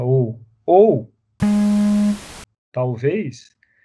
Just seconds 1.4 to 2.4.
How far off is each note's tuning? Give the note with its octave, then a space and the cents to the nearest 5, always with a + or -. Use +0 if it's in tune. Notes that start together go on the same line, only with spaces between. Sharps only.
G#3 -5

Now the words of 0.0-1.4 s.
Ou, ou,